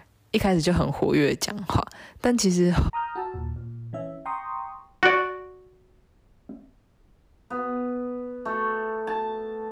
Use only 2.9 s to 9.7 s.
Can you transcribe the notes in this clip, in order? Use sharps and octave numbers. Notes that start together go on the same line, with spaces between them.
A#5 D#6 F6 G6
F#4 A5 E6
D#2 A#2
A#2
E3 C#4 E5
G5 A#5 C6 C#6 D#6
F#4 D5
B3
A3
A5